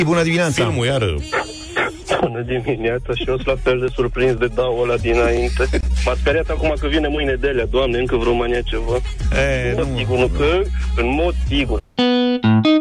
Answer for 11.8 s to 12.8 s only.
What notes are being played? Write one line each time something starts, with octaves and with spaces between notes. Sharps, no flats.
B3
A2
D#4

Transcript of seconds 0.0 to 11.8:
bună dimineața. Filmul iară. Bună dimineața și eu sunt la fel de surprins de dau ăla dinainte. M-a speriat acum că vine mâine Delia, doamne, încă vreo mania ceva. E, în mod nu. sigur, nu că, în mod sigur